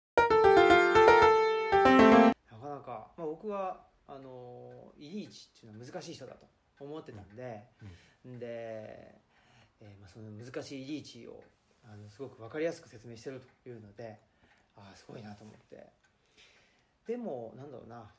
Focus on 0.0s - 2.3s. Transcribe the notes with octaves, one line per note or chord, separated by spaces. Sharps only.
A#4
A4
G4
F4
F4
A4
A#4
A4
G4
C4
A3
A#3